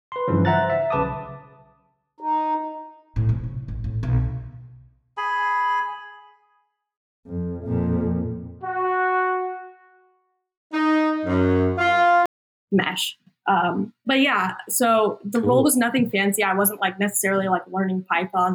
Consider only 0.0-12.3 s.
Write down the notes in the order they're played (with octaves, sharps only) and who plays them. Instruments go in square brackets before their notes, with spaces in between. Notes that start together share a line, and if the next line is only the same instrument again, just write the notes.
[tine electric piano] B4 C6
G2 C#3 E3 F3
C5 E5 F#5 A#5 F#6 A6
E5
B1 C#3 B4 A5 D6 D#6
[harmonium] D#4
[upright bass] A2
C3
F#3
A1
A2
B1
[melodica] G#4 G#5 B5
[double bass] F2
F2 A#2
[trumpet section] F#4
[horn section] D#4
F#2
F4